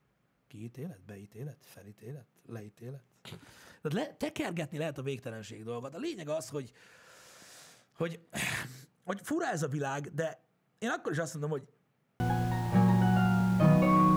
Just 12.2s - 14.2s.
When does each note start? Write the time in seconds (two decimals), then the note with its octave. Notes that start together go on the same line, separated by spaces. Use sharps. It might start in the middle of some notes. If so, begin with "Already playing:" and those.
Already playing: A#2 F3 B3 F#5
12.30 G#5
12.51 A#5
12.72 A#2 F#3 A#3 G#5
12.88 A#5
13.01 F#5
13.16 F5
13.60 D#3 F#3 B3 D#5
13.82 C#5